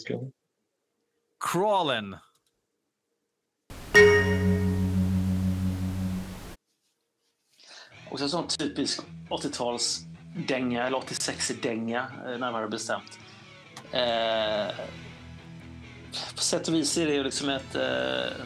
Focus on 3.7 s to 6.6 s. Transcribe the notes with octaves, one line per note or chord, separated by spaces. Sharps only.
C#2 F#2 G#4 A#6 C#7